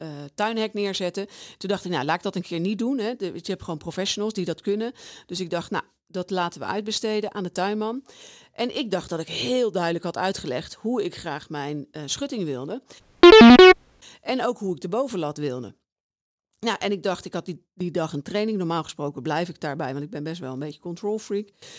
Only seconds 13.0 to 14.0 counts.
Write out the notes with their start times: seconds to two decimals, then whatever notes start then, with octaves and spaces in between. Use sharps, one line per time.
13.23 F4
13.32 A4
13.41 A#3
13.50 B3
13.59 F#4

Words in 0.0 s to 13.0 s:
tuinhek neerzetten. Toen dacht ik, nou, laat ik dat een keer niet doen. Hè. Je hebt gewoon professionals die dat kunnen. Dus ik dacht, nou, dat laten we uitbesteden aan de tuinman. En ik dacht dat ik heel duidelijk had uitgelegd hoe ik graag mijn schutting wilde.